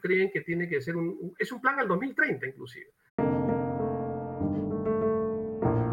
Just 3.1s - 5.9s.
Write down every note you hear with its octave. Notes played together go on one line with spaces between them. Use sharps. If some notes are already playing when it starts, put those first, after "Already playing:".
F1 F2 D3 A#3
A#3
A3
G1 G2 D#3 G3
A3
A3
A3
A3
A#1 A2 F3 A#3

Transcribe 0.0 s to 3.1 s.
creen que tiene que ser un... Es un plan al 2030 inclusive